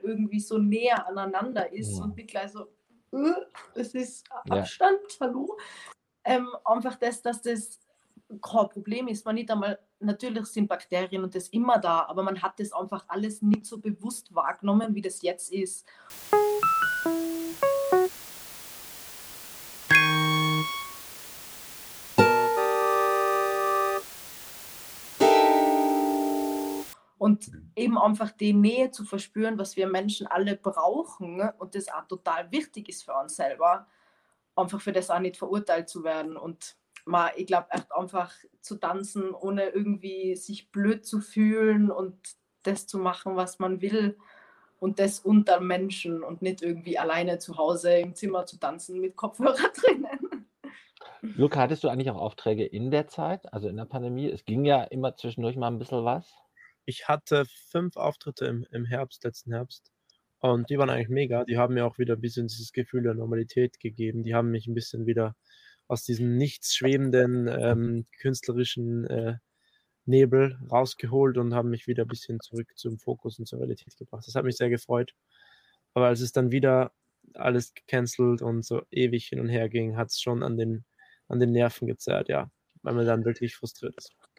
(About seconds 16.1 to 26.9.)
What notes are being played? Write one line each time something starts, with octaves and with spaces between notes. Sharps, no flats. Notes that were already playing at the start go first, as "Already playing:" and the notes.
G#4
E6
F#6
E4
C#5
F#4
D#3 C#6 G6 G#6 C7 D#7
B2 A#4 A5
G4 D5 D#6
D4 D#4 G4 A4 A#4 E5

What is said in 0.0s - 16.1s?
irgendwie so näher aneinander ist ja. und nicht gleich so, uh, es ist Abstand, ja. hallo. Ähm, einfach das, dass das kein Problem ist. Man nicht einmal, natürlich sind Bakterien und das immer da, aber man hat das einfach alles nicht so bewusst wahrgenommen, wie das jetzt ist.